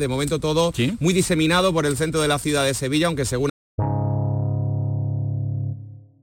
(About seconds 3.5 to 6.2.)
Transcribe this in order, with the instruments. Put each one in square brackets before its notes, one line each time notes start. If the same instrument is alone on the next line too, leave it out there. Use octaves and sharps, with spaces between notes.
[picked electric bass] G#2 C#3